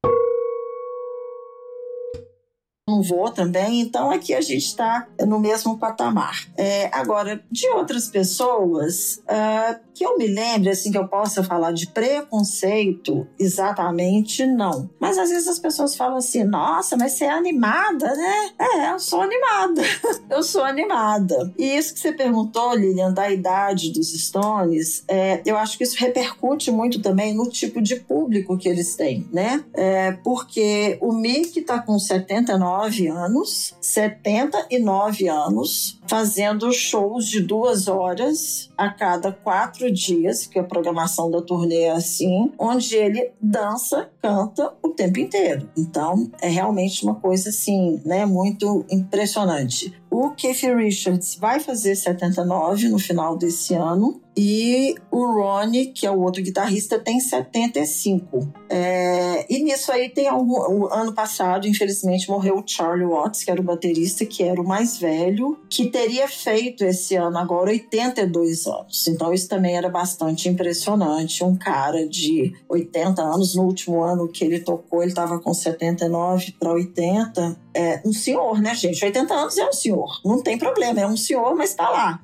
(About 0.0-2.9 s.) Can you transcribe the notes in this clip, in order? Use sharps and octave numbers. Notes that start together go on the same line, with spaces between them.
A#4 B4 C#6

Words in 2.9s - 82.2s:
não vou também. Então aqui a gente está no mesmo patamar. É, agora, de outras pessoas, uh, que eu me lembre, assim, que eu possa falar de preconceito, exatamente não. Mas às vezes as pessoas falam assim: nossa, mas você é animada, né? É, eu sou animada. eu sou animada. E isso que você perguntou, Lilian, da idade dos Stones, é, eu acho que isso repercute muito também no tipo de público que eles têm, né? É, porque o Mick tá com 79 anos, 79 anos, fazendo shows de duas horas a cada quatro dias, que a programação da turnê é assim, onde ele dança, canta o tempo inteiro. Então, é realmente uma coisa assim, né, muito impressionante. O Keith Richards vai fazer 79 no final desse ano e o Ronnie, que é o outro guitarrista, tem 75. É, e nisso aí tem algum. O ano passado, infelizmente, morreu o Charlie Watts, que era o baterista, que era o mais velho, que teria feito esse ano agora 82 anos. Então isso também era bastante impressionante. Um cara de 80 anos, no último ano que ele tocou, ele estava com 79 para 80. É um senhor, né, gente? 80 anos é um senhor. Não tem problema, é um senhor, mas tá lá.